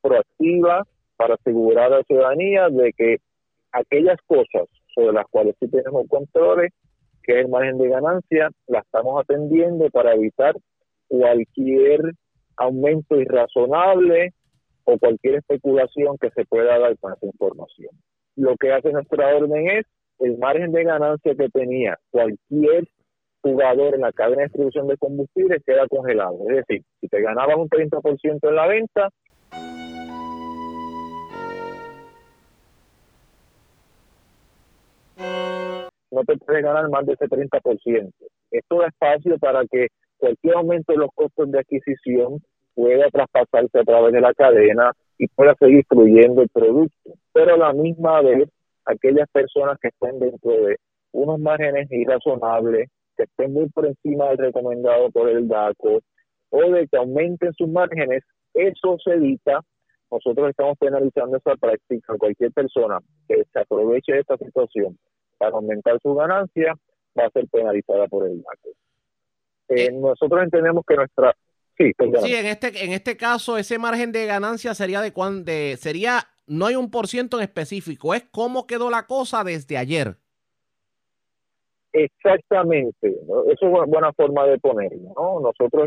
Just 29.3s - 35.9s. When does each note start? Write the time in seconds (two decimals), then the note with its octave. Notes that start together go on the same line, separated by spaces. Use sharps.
29.52 E2 F#5
30.11 B5
31.29 F#1 A#4
35.19 F#3 F#4 C5 F#5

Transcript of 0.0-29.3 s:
proactiva para asegurar a la ciudadanía de que aquellas cosas sobre las cuales sí tenemos controles, que es el margen de ganancia, la estamos atendiendo para evitar cualquier aumento irrazonable o cualquier especulación que se pueda dar con esa información. Lo que hace nuestra orden es el margen de ganancia que tenía cualquier jugador en la cadena de distribución de combustible queda congelado. Es decir, si te ganabas un 30% en la venta,